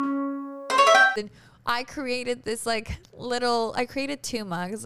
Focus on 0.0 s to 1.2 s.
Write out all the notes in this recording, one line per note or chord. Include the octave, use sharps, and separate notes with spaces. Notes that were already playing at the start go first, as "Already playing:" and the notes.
Already playing: C#4
C5
C#5
E5
G5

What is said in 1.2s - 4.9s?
And I created this like little. I created two mugs.